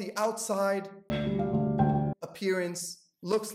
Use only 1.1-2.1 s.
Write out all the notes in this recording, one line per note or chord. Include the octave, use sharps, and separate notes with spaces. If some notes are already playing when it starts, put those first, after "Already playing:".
Already playing: D2 D5
G3
F5
D2
D2 G5